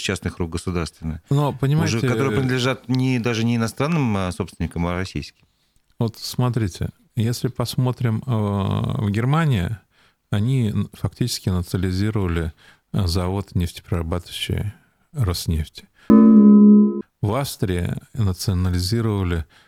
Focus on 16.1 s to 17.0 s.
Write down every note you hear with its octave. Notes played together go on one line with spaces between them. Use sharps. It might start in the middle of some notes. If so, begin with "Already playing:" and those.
Already playing: A3 C#4 F4
G#3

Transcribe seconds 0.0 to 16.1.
частных рук государственные. Но, понимаете... Уже, которые принадлежат не, даже не иностранным а, собственникам, а российским. Вот смотрите, если посмотрим э, в Германии, они фактически национализировали э, завод нефтеперерабатывающий Роснефти.